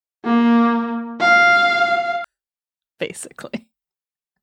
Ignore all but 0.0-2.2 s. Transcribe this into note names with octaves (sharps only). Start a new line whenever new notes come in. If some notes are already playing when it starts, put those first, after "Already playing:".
A#3
F5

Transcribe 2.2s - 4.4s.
basically.